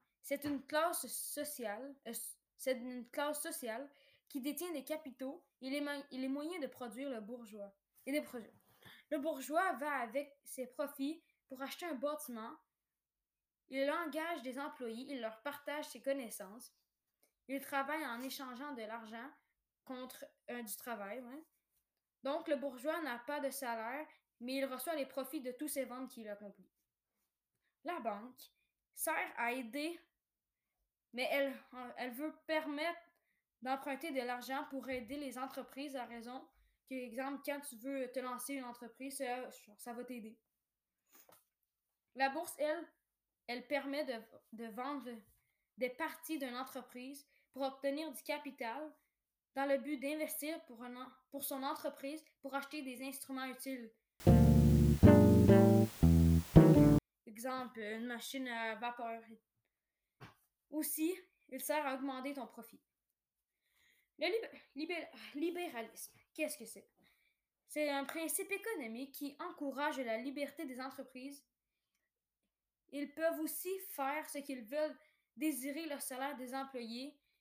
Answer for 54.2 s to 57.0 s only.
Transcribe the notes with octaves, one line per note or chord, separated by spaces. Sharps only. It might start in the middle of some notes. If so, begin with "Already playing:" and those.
D2 A#2 F3
F#2 A#2 G#3 D4
A2 G3
E2
D#3 E3 F#3 A3
A1 D3 D4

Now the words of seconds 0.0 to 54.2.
C'est une classe sociale, euh, c'est une classe sociale qui détient des capitaux et les, moyens de produire le bourgeois et. Le bourgeois va avec ses profits pour acheter un bâtiment. Il engage des employés, il leur partage ses connaissances. Il travaille en échangeant de l'argent contre euh, du travail. Donc, le bourgeois n'a pas de salaire, mais il reçoit les profits de tous ses ventes qu'il accomplit. La banque sert à aider, mais elle, elle veut permettre d'emprunter de l'argent pour aider les entreprises à raison que, exemple, quand tu veux te lancer une entreprise, ça, ça va t'aider. La bourse, elle, elle permet de, de vendre des parties d'une entreprise pour obtenir du capital dans le but d'investir pour, son entreprise pour acheter des instruments utiles.